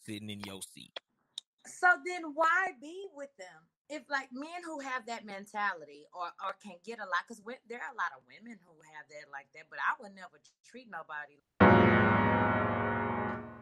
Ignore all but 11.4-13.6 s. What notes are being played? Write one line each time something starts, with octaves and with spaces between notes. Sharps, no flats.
A#1 E2 G#2 B2 F3 F#3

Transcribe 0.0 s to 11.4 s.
sitting in your seat. So then why be with them? If like men who have that mentality or or can get a lot, because there are a lot of women who have that like that, but I would never treat nobody